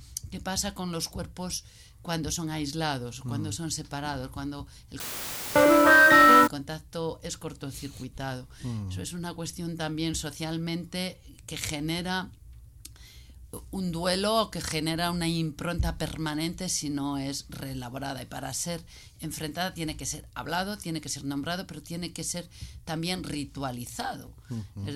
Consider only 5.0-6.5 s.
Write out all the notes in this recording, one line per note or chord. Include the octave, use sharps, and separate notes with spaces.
D4 C5
E4
C#5 D#5 G6
D4 E6 A#6
B3